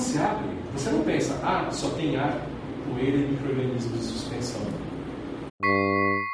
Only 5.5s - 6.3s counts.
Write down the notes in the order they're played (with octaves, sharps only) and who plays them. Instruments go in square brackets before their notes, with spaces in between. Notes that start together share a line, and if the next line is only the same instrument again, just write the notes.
[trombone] G2 [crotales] C#6 B6 C7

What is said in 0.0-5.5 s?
você abre, você não pensa, ah, só tem ar, poeira e micro-organismos de suspensão.